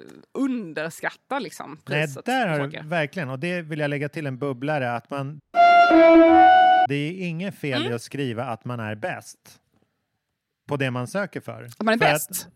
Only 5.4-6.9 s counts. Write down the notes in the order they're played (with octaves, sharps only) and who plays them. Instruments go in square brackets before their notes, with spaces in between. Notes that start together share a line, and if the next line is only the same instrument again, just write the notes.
[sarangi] F5
E4
F#5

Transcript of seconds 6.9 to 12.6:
det är inget fel Mm. i att skriva att man är bäst på det man söker för. Att man är För bäst?